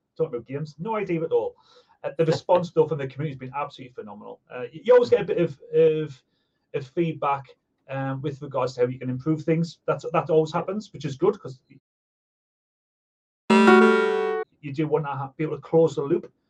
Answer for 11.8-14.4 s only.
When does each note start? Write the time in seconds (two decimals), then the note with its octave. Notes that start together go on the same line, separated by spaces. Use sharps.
13.50 G3 A3
13.67 F#4 F6
13.81 G3 A4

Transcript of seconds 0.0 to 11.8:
talking about games. No idea at all. Uh, the response though from the community has been absolutely phenomenal. Uh, you always get a bit of of, of feedback um, with regards to how you can improve things. That's that always happens, which is good because